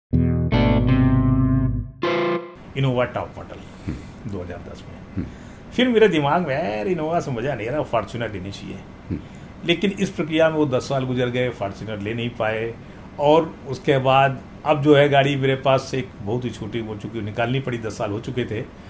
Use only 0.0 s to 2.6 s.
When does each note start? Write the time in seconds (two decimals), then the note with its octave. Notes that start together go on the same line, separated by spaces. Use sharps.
0.13 E2 B2
0.52 G#1 B2 A3 D4
0.88 C3
2.03 F4 B4 C5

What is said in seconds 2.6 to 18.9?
इनोवा टॉप मॉडल 2010 में। फिर मेरे दिमाग में यार इनोवा से मज़ा नहीं आ रहा फॉर्चुनर लेनी चाहिए। लेकिन इस प्रक्रिया में वो दस साल गुजर गए फॉर्चुनर ले नहीं पाए और उसके बाद अब जो है गाड़ी मेरे पास से एक बहुत ही छोटी हो चुकी निकालनी पड़ी दस साल हो चुके थे